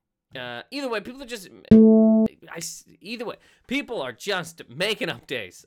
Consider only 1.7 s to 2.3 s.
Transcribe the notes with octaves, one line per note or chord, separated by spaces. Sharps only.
A3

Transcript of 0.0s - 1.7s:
Uh, either way, people are just.